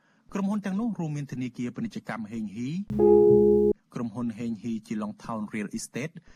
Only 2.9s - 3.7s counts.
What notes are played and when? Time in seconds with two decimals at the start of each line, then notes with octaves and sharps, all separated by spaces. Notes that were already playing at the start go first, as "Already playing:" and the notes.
Already playing: C#2 B2 G#3
2.99 F4 G#4
3.27 C#2 B2 G#3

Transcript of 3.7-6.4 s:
ក្រុមហ៊ុនហេងហ៊ី Geelong Town Real Estate